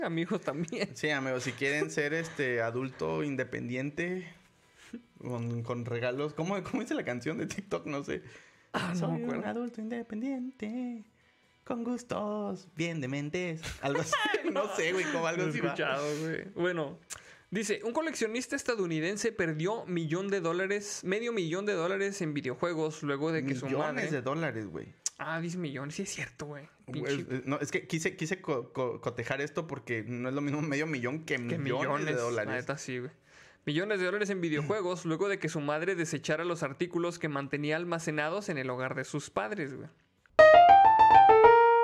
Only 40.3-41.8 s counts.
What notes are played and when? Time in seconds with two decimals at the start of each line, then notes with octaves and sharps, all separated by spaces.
40.39 D#5
40.54 F5
40.69 G5
40.85 A5
40.99 A5
41.11 A5
41.14 G5
41.29 A4
41.44 A#4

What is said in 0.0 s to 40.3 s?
amigos también. Sí, amigos, si quieren ser este adulto independiente con, con regalos, ¿cómo, ¿cómo dice la canción de TikTok? No sé. Ah, no Soy un adulto independiente con gustos bien dementes. Algo así. no sé, güey, como algo así. escuchado, güey. Bueno, dice, un coleccionista estadounidense perdió millón de dólares, medio millón de dólares en videojuegos luego de que su Millones madre... de dólares, güey. Ah, dice millones, sí es cierto, güey. No, es que quise, quise co- co- cotejar esto porque no es lo mismo medio millón que, que millones, millones, de La dólares. neta, sí, güey. Millones de dólares en videojuegos luego de que su madre desechara los artículos que mantenía almacenados en el hogar de sus padres, güey.